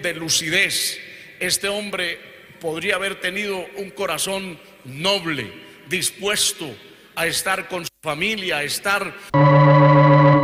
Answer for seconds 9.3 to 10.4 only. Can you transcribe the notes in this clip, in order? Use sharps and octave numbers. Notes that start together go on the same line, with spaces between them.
D3 C#5 B5